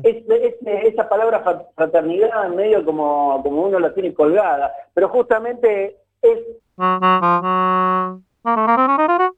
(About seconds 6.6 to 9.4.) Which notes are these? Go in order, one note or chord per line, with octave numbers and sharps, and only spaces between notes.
F#3
F#3
F3
F#3
A#3
A3
A#3
C4
C#4
D#4
F4
F#4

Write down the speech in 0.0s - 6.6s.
es, es, esa palabra fraternidad medio como, como uno la tiene colgada, pero justamente es